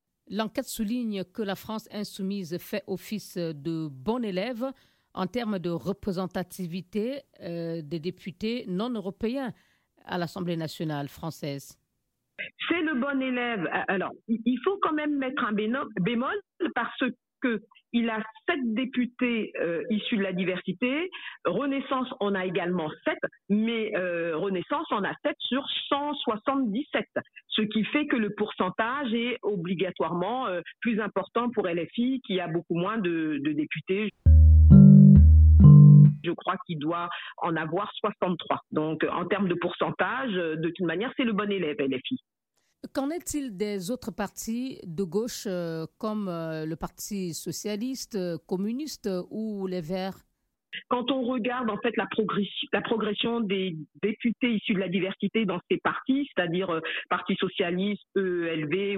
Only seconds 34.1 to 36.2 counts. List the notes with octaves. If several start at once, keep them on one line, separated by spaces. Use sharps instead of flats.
D#2
D3 G3
D#2
D3 G3